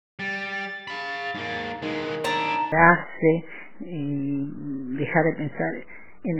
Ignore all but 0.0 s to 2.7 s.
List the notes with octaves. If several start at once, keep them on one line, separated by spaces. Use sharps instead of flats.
G3 A6
F5 B5
G#2 A#3
D#3 E3 G#3
D4 E4 A5 A#5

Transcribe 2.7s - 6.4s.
hace, y dejar de pensar en